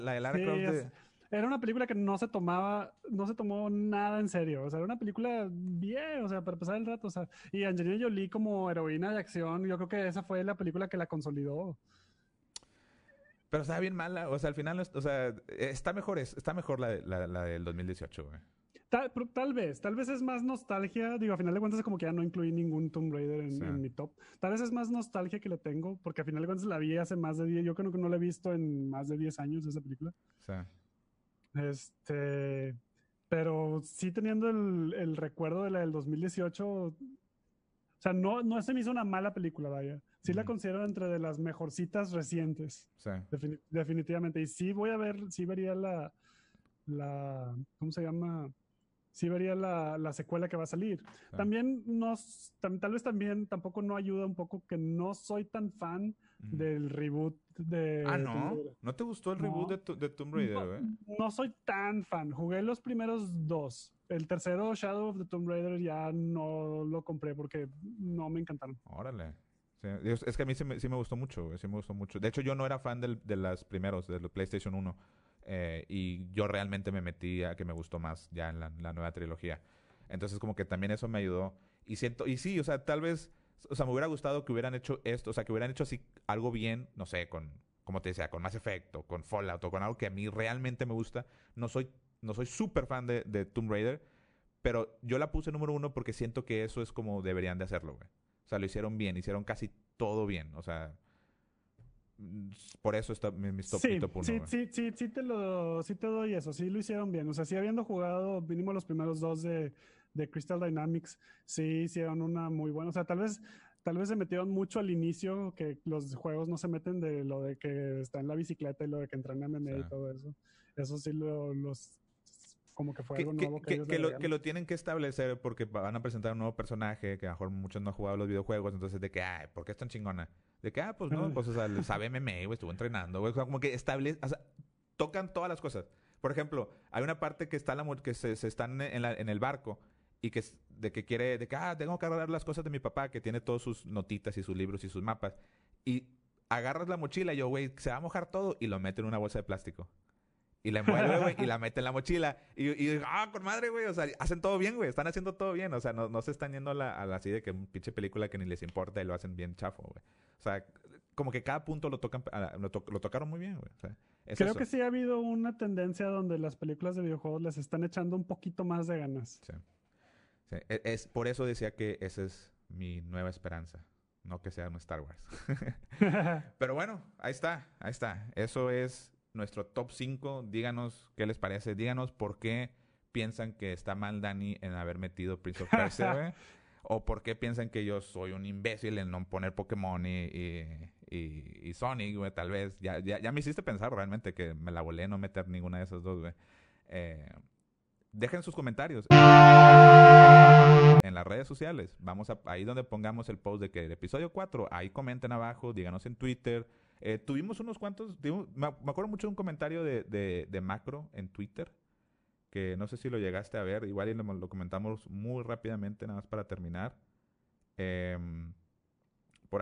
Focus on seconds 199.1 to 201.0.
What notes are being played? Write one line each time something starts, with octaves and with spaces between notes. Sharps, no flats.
D3 F4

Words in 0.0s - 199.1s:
la de Lara Croft. Era una película que no se tomaba, no se tomó nada en serio. O sea, era una película bien, o sea, para pasar el rato. O sea, y Angelina Jolie como heroína de acción, yo creo que esa fue la película que la consolidó. Pero estaba bien mala. O sea, al final, o sea, está mejor, está mejor la, la, la del 2018, güey. Tal, vez, tal vez es más nostalgia. Digo, a final de cuentas, es como que ya no incluí ningún Tomb Raider en, mi top. Tal vez es más nostalgia que le tengo, porque a final de cuentas la vi hace más de 10. Yo creo que no la he visto en más de 10 años esa película. Sí. Este. Pero sí teniendo el, recuerdo de la del 2018. O sea, no, no se me hizo una mala película, vaya. Sí la considero entre de las mejorcitas recientes. Sí. definitivamente. Y sí voy a ver, sí vería la. la ¿Cómo se llama? sí vería la, la, secuela que va a salir. También nos, tal vez también tampoco no ayuda un poco que no soy tan fan del reboot de... Ah, ¿no? ¿No te gustó el reboot de, de, Tomb Raider, no, eh? no soy tan fan. Jugué los primeros dos. El tercero, Shadow of the Tomb Raider, ya no lo compré porque no me encantaron. Órale. Es que a mí sí me, sí me gustó mucho, sí me gustó mucho. De hecho, yo no era fan del, de los primeros, de los PlayStation 1. Eh, y yo realmente me metí a que me gustó más ya en la, nueva trilogía. Entonces como que también eso me ayudó. Y siento, y sí, o sea, tal vez, o sea, me hubiera gustado que hubieran hecho esto, o sea, que hubieran hecho así algo bien, no sé, con, como te decía, con más efecto, con Fallout o con algo que a mí realmente me gusta. No soy, no soy súper fan de, de Tomb Raider, pero yo la puse número uno porque siento que eso es como deberían de hacerlo, güey. O sea, lo hicieron bien, hicieron casi todo bien. O sea, por eso está mi, top, sí, Sí, sí, sí, sí, te lo, sí te doy eso, sí lo hicieron bien. O sea, sí habiendo jugado mínimo los primeros dos de, de Crystal Dynamics, sí hicieron una muy buena. O sea, tal vez, tal vez se metieron mucho al inicio, que los juegos no se meten de lo de que está en la bicicleta y lo de que entran en MMA y todo eso. Eso sí lo, los como que fue algo nuevo que, que, lo, que, lo, tienen que establecer porque van a presentar un nuevo personaje que a lo mejor muchos no han jugado los videojuegos, entonces de que, ay, ¿por qué es tan chingona? De que, ah, pues no, pues o sea, sabe MMA, güey, estuvo entrenando, güey, como que establece, o sea, tocan todas las cosas. Por ejemplo, hay una parte que está la que se, se están en, la, en el barco y que de que quiere, de que, ah, tengo que agarrar las cosas de mi papá, que tiene todas sus notitas y sus libros y sus mapas. Y agarras la mochila y yo, güey, se va a mojar todo y lo mete en una bolsa de plástico. Y la envuelve, güey, y la mete en la mochila. Y, y ah, con madre, güey. O sea, hacen todo bien, güey. Están haciendo todo bien. O sea, no, no se están yendo a la, a la así de que un pinche película que ni les importa y lo hacen bien chafo, güey. O sea, como que cada punto lo tocan, lo, tocaron muy bien, güey. O sea, Creo que sí ha habido una tendencia donde las películas de videojuegos les están echando un poquito más de ganas. Sí. sí. E, es, por eso decía que esa es mi nueva esperanza. No que sea un Star Wars. Pero bueno, ahí está, ahí está. Eso es nuestro top 5. Díganos qué les parece. Díganos por qué piensan que está mal Dani en haber metido Prince of Persia, O por qué piensan que yo soy un imbécil en no poner Pokémon y, y, y, Sonic, güey, tal vez. Ya, ya, ya, me hiciste pensar realmente que me la volé no meter ninguna de esas dos, güey. Eh, dejen sus comentarios